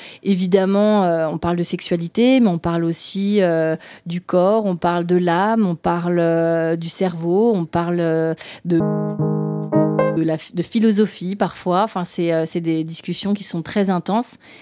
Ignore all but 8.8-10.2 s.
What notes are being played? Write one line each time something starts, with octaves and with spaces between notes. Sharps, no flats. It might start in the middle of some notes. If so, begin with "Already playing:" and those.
Already playing: D#3 G#3
D#3 G#3
D#3 G#3 D#4
C5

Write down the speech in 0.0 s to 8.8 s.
évidemment, euh, on parle de sexualité, mais on parle aussi euh, du corps, on parle de l'âme, on parle euh, du cerveau, on parle euh,